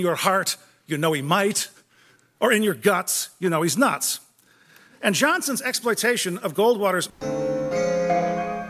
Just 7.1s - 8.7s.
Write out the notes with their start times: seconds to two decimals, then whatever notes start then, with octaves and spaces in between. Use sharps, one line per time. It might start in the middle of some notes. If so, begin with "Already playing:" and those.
7.21 D3 D#3 A3 C4
7.71 F3 G#3 C#4 F5 C7 C#7
8.10 E3 F5 C7 C#7
8.37 C#6 G6